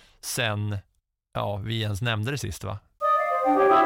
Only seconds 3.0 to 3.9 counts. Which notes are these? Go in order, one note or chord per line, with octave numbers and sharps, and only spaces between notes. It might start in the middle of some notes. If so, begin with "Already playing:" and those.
D5 D#5 D#6
F5
C5
D4 G5
G4 C#5
E4 F#4 D#6 E6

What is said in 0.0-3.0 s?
sen ja, vi ens nämnde det sist va?